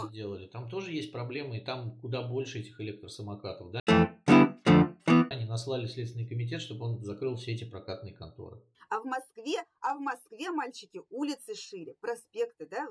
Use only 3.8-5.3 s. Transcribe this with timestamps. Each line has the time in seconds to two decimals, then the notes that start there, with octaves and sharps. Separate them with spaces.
3.88 F2 E3 A3
4.28 D3 G3 B3 E4
4.66 F2 D3 F3 A3
5.08 E3 B3